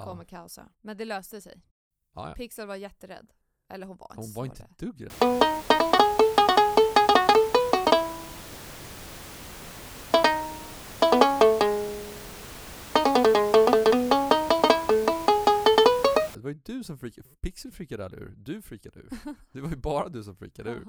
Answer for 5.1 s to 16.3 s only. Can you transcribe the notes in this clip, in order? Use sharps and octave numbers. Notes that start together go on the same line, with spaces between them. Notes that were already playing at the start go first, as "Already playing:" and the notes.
B3
D#4
D#4
E4
F#4
G#4
A4
G#4
F#4
G#4
A4
G#4
G#4
F#4
G#4
A4
B4
F#4
D#4
E4
E4
D#4
E4
B3
C#4
A3
G#3
D#4
C#4
B3
A3
G#3
A3
B3
A3
A3
B3
C#4
D#4
E4
D#4
E4
A3
E4
G#4
G#4
A4
A4
B4
C#5
D#5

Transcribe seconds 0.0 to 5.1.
kommer kaosa. Men det löste sig. Ja, ja. Pixel var jätterädd. Eller hon var inte Hon var inte ett dugg rädd.